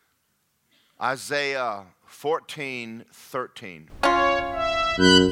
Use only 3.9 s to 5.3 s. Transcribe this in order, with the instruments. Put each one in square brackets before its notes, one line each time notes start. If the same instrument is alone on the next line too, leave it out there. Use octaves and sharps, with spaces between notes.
[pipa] C#4 F4 [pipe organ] C#5
[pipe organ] E5
[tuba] F#2 [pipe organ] B5 F#6 G6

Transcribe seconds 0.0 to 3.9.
Isaiah 14, 13.